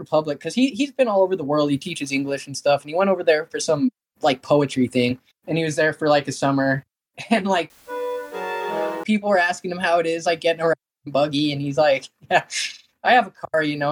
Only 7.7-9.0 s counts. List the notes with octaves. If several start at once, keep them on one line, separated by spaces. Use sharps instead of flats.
D4 B4
F#3 G#4 A#4 A5
E3 G#3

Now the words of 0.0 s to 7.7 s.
Republic, because he he's been all over the world. He teaches English and stuff, and he went over there for some like poetry thing, and he was there for like a summer, and like